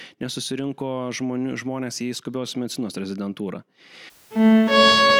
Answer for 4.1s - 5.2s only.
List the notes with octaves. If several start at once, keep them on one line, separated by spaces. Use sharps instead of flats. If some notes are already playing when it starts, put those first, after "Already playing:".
A3
C#5